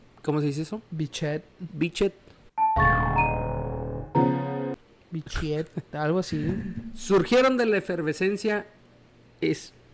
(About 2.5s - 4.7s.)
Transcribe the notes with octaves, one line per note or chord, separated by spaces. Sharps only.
A5
D#1 D2 G#2 F5 C#6 A6
A#5 D#7
C#3 F3 B3 A#5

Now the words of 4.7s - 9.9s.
bichet, algo así. surgieron de la efervescencia es